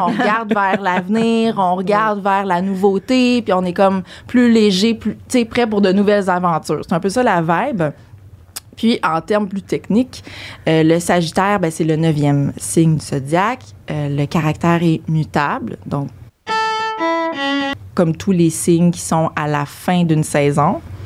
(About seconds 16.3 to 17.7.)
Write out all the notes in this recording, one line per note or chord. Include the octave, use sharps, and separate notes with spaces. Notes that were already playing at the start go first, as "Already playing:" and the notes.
A4
E4
C#4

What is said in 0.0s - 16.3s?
On regarde vers l'avenir, on regarde vers la nouveauté, puis on est comme plus léger, plus, prêt pour de nouvelles aventures. C'est un peu ça la vibe. Puis, en termes plus techniques, euh, le Sagittaire, ben, c'est le neuvième signe du zodiaque. Euh, le caractère est mutable, donc